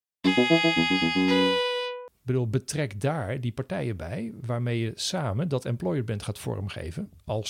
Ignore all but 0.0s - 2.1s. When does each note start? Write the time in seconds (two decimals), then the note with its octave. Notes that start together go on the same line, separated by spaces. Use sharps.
0.24 F#2 G#4
0.37 B2
0.50 E3
0.63 E3
0.76 E2
0.90 F#2
1.02 E2
1.15 F#2
1.28 B4